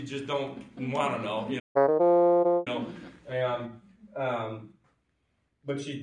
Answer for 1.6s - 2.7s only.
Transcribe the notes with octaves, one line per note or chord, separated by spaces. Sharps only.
C#3
D#3
F3
F3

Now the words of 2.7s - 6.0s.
know, and um, but she's